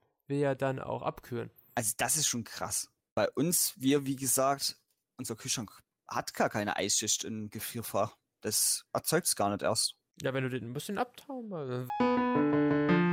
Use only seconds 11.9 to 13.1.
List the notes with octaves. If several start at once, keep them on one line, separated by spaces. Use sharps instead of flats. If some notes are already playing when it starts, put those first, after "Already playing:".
Already playing: G#5
B3
B3
D3
D3
D3
F3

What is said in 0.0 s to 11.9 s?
will ja dann auch abkühlen. Also das ist schon krass. Bei uns, wir, wie gesagt, unser Kühlschrank hat gar keine Eisschicht im Gefrierfach. Das erzeugt es gar nicht erst. Ja, wenn du den ein bisschen abtauen, dann